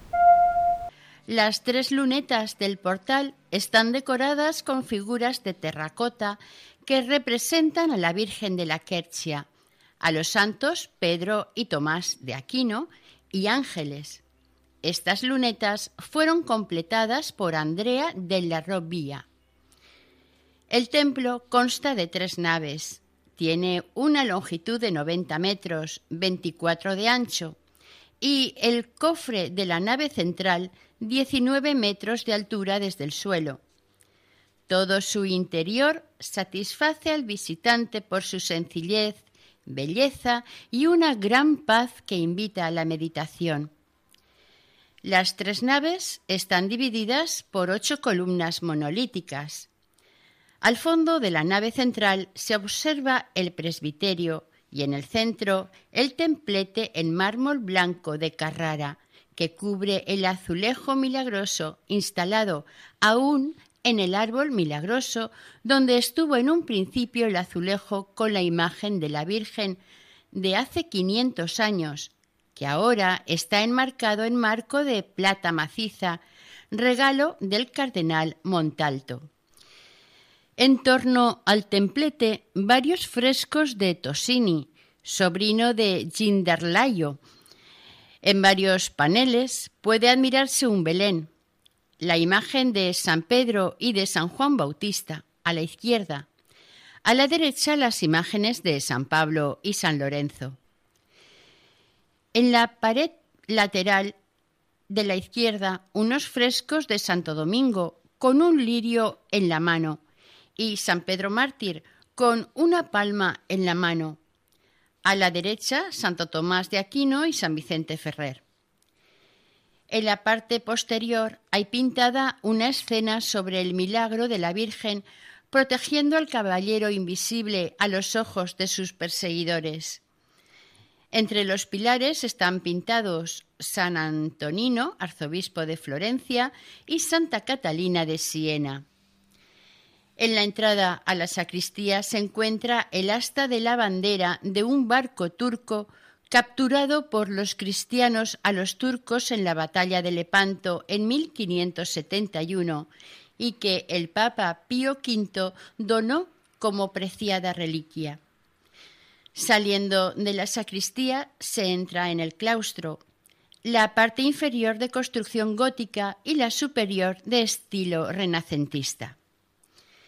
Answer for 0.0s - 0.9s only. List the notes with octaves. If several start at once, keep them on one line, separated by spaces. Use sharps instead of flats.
F5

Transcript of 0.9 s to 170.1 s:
Las tres lunetas del portal están decoradas con figuras de terracota que representan a la Virgen de la Quercia, a los santos Pedro y Tomás de Aquino y ángeles. Estas lunetas fueron completadas por Andrea de la Robía. El templo consta de tres naves. Tiene una longitud de 90 metros, 24 de ancho, y el cofre de la nave central 19 metros de altura desde el suelo. Todo su interior satisface al visitante por su sencillez, belleza y una gran paz que invita a la meditación. Las tres naves están divididas por ocho columnas monolíticas. Al fondo de la nave central se observa el presbiterio y en el centro el templete en mármol blanco de Carrara, que cubre el azulejo milagroso instalado aún en el árbol milagroso donde estuvo en un principio el azulejo con la imagen de la Virgen de hace 500 años, que ahora está enmarcado en marco de plata maciza, regalo del cardenal Montalto. En torno al templete, varios frescos de Tosini, sobrino de Ginderlayo. En varios paneles puede admirarse un Belén, la imagen de San Pedro y de San Juan Bautista, a la izquierda. A la derecha las imágenes de San Pablo y San Lorenzo. En la pared lateral de la izquierda unos frescos de Santo Domingo con un lirio en la mano y San Pedro Mártir con una palma en la mano. A la derecha, Santo Tomás de Aquino y San Vicente Ferrer. En la parte posterior hay pintada una escena sobre el milagro de la Virgen protegiendo al caballero invisible a los ojos de sus perseguidores. Entre los pilares están pintados San Antonino, arzobispo de Florencia, y Santa Catalina de Siena. En la entrada a la sacristía se encuentra el asta de la bandera de un barco turco capturado por los cristianos a los turcos en la batalla de Lepanto en 1571 y que el Papa Pío V donó como preciada reliquia. Saliendo de la sacristía se entra en el claustro, la parte inferior de construcción gótica y la superior de estilo renacentista.